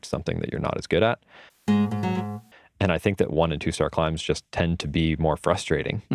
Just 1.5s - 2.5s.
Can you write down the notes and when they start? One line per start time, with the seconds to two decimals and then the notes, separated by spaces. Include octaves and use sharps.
1.68 G#2 G#3
1.91 G#2
2.03 F#3
2.15 G#2